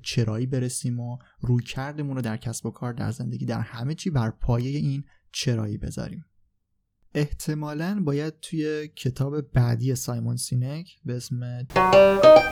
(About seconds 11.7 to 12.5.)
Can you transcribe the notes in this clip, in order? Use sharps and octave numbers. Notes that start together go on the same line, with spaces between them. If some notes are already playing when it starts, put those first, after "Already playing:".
F#3
G3
D#4
G5